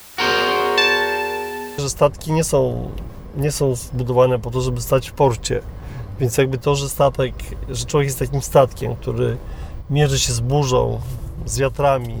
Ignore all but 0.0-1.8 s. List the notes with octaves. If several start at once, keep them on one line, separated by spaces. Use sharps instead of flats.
E2 F#4 A#4 C5
A5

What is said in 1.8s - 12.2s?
że statki nie są, nie są zbudowane po to, żeby stać w porcie. Więc jakby to, że statek, że człowiek jest takim statkiem, który mierzy się z burzą, z wiatrami,